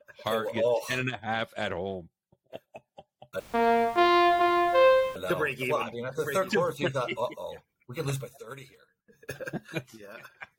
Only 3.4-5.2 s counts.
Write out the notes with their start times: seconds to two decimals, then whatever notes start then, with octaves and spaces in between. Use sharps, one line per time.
3.54 A#3
3.96 F4
4.40 F4
4.74 C5